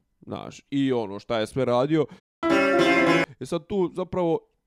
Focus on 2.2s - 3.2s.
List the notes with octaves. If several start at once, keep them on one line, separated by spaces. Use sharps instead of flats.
E4
G3 C#4
F4
F3 C4 E4
C#4 F4
C4 E4
E3 C#4 F4